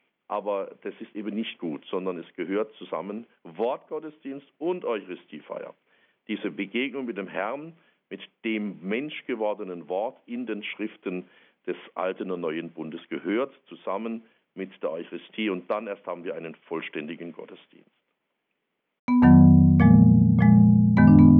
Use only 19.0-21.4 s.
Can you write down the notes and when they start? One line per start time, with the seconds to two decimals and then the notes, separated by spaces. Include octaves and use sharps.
19.08 B3
19.22 F2 D#3 F#3 B3
19.80 A#2 F3 G#3 A#3
20.39 A#2 F3 G#3
20.97 F#2 D#3 G#3 B3
21.07 D4
21.19 B3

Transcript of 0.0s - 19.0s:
Aber das ist eben nicht gut, sondern es gehört zusammen Wortgottesdienst und Eucharistiefeier. Diese Begegnung mit dem Herrn, mit dem menschgewordenen Wort in den Schriften des Alten und Neuen Bundes gehört zusammen mit der Eucharistie und dann erst haben wir einen vollständigen Gottesdienst.